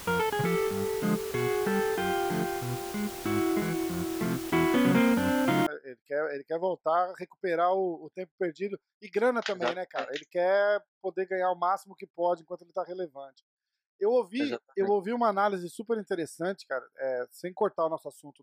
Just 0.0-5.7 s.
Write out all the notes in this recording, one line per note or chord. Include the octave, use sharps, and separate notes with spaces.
F2 A#4
A4
G#4
C3
F3 G4 A4
G2
D3 F3 G#3
B2 F#4 G#4
G3 G4 A4
F#2 F4 G4
D3 F3 A3
B2
G#3
G#2 E4 F#4
E3 G#3
F2
C3 F3 A3
E2 E4 F#4
B3 C#4
C#3 F#3
A#3 C4
F#2 C4 D4
C#3 F#3 A3 D#4 F4